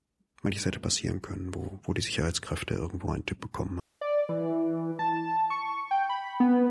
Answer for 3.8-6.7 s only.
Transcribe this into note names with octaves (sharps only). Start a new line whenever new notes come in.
D5
E3
A5
C#6
G5
B5
B3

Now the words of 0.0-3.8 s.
manches hätte passieren können, wo, wo die Sicherheitskräfte irgendwo einen Tipp bekommen